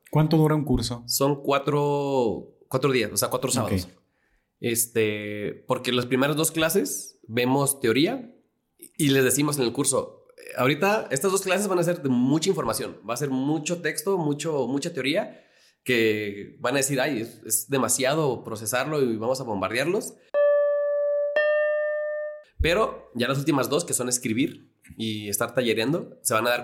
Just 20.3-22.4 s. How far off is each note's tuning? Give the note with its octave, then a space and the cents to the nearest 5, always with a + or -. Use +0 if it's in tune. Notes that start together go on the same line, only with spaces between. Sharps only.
D5 -20
D5 +40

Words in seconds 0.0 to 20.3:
¿Cuánto dura un curso? Son cuatro, cuatro días, o sea, cuatro sábados. Este, porque las primeras dos clases vemos teoría y les decimos en el curso, ahorita estas dos clases van a ser de mucha información. Va a ser mucho texto, mucho, mucha teoría que van a decir, ay, es, demasiado procesarlo y vamos a bombardearlos.